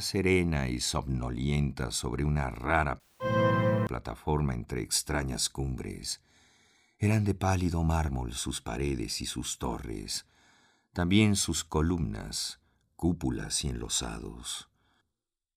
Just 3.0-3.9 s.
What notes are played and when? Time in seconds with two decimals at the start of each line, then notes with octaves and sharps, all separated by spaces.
3.22 B1 A2 E3 C5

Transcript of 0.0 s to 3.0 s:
serena y somnolienta sobre una rara